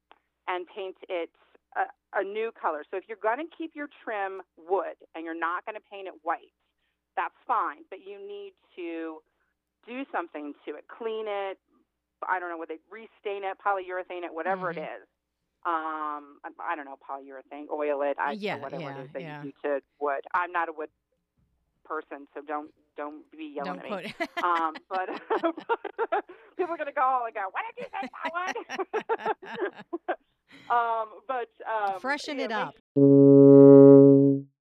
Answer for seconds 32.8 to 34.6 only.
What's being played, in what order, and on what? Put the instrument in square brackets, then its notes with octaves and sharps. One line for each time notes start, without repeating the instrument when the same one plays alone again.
[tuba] C#3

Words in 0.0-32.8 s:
and paint it a, a new color. So if you're going to keep your trim wood and you're not going to paint it white, that's fine, but you need to do something to it. Clean it. I don't know what they restain it, polyurethane it, whatever it is. Um, I, don't know polyurethane, oil it, I, Yeah, whatever yeah, it is that yeah. you do to wood. I'm not a wood person, so don't don't be yelling Don't at me. um, but people are going to call and go, "Why did you say that one?" um, but um, Freshen it know, up.